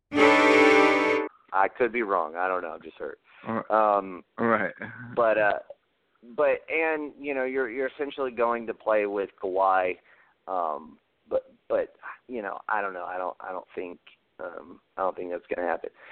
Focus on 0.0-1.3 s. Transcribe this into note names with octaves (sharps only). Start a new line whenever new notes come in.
D4 D#4 G4 A4 B4 C#5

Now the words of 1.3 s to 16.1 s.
I could be wrong. I don't know. I've just heard. Um, right. but uh but and you know you're you're essentially going to play with Kawhi um but but you know I don't know I don't I don't think um I don't think that's going to happen.